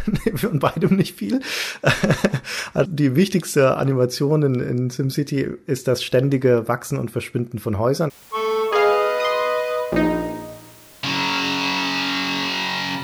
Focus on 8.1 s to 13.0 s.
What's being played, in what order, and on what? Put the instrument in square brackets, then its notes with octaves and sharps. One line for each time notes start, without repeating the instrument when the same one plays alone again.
[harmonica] A4 C#6
[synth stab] G#4 F5 [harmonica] B4 D#5
[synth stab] C6 D#6
A#1 D#4
[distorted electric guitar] C#3 F#3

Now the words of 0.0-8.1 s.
von beidem nicht viel. Also die wichtigste Animation in, in SimCity ist das ständige Wachsen und Verschwinden von Häusern.